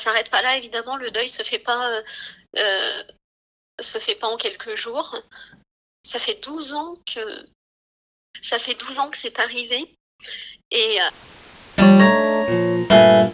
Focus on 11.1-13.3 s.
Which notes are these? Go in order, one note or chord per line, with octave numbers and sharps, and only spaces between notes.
D#2 F3 G3 D4 C#5
A3 D4 D#4 C#5 A#5
A#2 F3
G2 A#2 A3 B4 F5 G#5